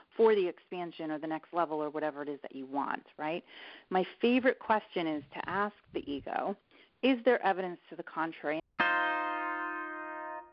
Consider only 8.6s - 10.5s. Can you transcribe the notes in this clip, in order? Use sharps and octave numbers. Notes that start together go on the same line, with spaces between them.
D#4 F4 C5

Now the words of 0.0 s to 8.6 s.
for the expansion or the next level or whatever it is that you want, right? My favorite question is to ask the ego is there evidence to the contrary?